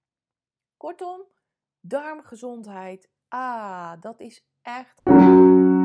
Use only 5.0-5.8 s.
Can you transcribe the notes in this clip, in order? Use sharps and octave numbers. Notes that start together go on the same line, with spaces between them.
F#3 C#4 F#4